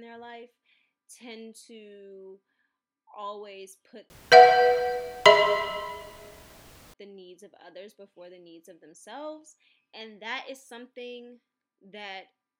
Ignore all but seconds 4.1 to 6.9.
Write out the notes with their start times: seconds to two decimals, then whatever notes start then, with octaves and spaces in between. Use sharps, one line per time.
4.32 B4 E5 F#5
5.26 G#4 D#5 E5 B5 C6